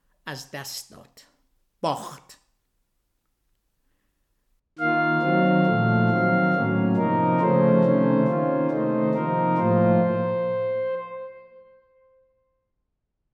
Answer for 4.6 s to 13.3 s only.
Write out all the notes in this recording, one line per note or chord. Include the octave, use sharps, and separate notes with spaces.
D#3 A#3 F4 F5
D#3 F#3 C4
A#2 F3 A3
D#3 F#3 C4
A2 F#3 A#3 C#4
C3 F3 A#3 D#4 A#4
C#3 F3 A3 C#4 C5
C3 D#3 A3 C#4
D#3 A#3 C#4 F4
C3 D#3 A3 D#4 C5
C3 F3 A#3 D#4 A#4
A2 F3 A#3 F4 C5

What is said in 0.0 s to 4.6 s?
از دست داد باخت.